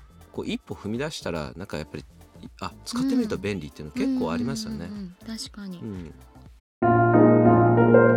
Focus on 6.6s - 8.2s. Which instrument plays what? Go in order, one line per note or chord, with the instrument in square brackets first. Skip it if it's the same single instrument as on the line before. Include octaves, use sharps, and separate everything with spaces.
[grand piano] A#1 F4
A#2 F3 G#3 D#4
A#1 F4
A#2 F3 G#3 A#4
C5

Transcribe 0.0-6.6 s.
こう一歩踏み出したらなんかやっぱりあ使ってみると便利っていうの結構ありますよね。確かに。う。ん。